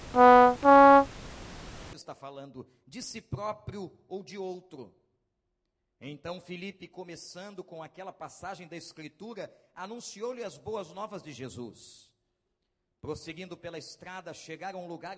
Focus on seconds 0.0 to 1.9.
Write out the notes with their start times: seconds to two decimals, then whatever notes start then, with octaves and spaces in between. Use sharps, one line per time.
0.16 B3
0.64 C#4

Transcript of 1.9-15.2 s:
está falando? De si próprio ou de outro? Então Filipe, começando com aquela passagem da Escritura, anunciou-lhe as boas novas de Jesus. Prosseguindo pela estrada, chegaram a um lugar